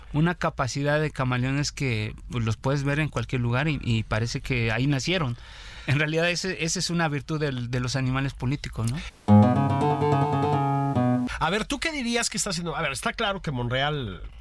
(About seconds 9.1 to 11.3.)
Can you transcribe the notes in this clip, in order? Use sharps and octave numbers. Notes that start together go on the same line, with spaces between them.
G#2
B2
C#3
C#3
D3
C#3
D3
C#3
D3
C#3
D3
C#3
B2